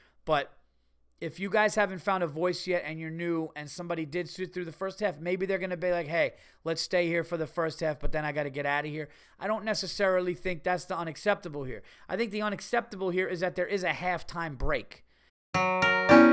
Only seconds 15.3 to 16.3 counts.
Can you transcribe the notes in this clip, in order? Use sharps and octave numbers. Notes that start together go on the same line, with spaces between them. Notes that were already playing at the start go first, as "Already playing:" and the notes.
F#3
A#4
B3 C#4 E4 G4 D5